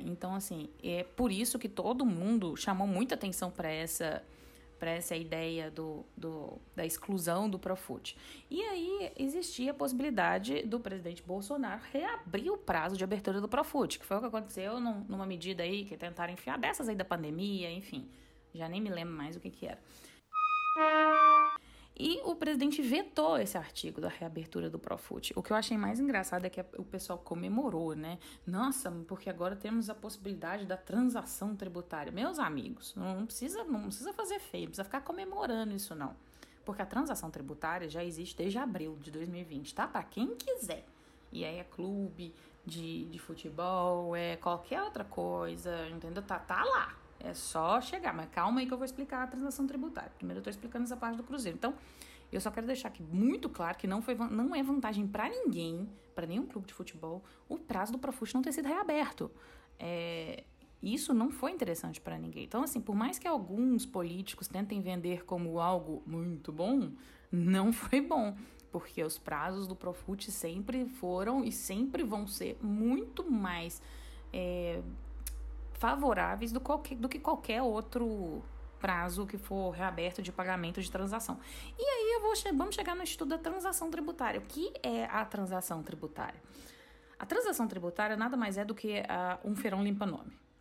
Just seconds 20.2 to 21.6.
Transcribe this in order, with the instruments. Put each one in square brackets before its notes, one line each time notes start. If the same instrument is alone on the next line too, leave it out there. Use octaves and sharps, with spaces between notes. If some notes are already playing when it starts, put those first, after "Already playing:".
[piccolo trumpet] D#6
D#4
D6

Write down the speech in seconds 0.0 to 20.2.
Então, assim, é por isso que todo mundo chamou muita atenção para essa para essa ideia do, do, da exclusão do Profut. E aí existia a possibilidade do presidente Bolsonaro reabrir o prazo de abertura do Profut, que foi o que aconteceu num, numa medida aí que tentaram enfiar dessas aí da pandemia, enfim, já nem me lembro mais o que que era.